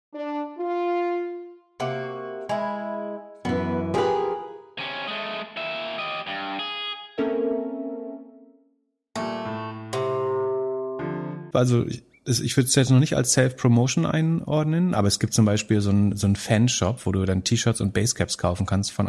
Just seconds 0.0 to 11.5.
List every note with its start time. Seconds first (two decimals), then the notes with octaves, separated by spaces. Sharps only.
0.14 D4
0.58 F4
1.80 C3 A#3 F#4
2.49 G#3 E4
3.45 F#2 E3 B3 B4
3.94 F3 G4 G#4 A#4 B4
4.79 C3 C#4
5.07 G#3 A3
5.57 A#2 E5
5.98 G4 D#5
6.27 G2
6.59 G#4
7.18 A#3 C4 C#4 A4 A#4 E5
9.16 A#2 G3 A3
9.45 A2
9.93 C3
10.99 D3 F3